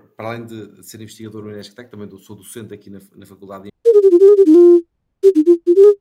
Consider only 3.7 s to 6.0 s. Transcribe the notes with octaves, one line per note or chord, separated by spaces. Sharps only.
A#4
G#4
G4
F4
G4
G#4
G4
D#4
F4
G4
D#4
F4
F4
G4
G#4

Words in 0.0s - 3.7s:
para além de ser investigador no Inesctec, também sou docente aqui na, na Faculdade de